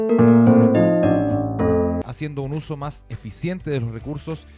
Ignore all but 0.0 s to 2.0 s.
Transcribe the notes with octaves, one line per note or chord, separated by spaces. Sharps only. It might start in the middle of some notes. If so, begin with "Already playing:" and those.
Already playing: A3
A#3 A#4
A#2
A#3 A#4
A2 C4 C5
F3 D#4 D#5
A1 D4 D5
A1
F2 A3 A4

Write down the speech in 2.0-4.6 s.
haciendo un uso más eficiente de los recursos